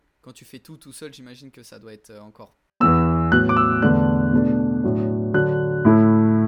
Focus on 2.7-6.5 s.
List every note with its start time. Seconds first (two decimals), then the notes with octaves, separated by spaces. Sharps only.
2.80 E2 E3 B3 E6
3.32 A2 F#3 B3 F#6
3.49 D6
3.57 E6
3.82 E2 D3 A3 D4 F#6
4.33 B2 A3 D4
4.83 A2 F#3 D4
5.34 D3 F#3 D4 F#6
5.85 A2 A3 E4